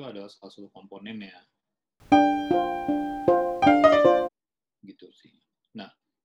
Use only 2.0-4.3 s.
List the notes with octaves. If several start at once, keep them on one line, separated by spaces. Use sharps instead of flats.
D4 G5
F4 C5
D4
F4 C5
G5
D4 F5
D#5
D5
F4 C5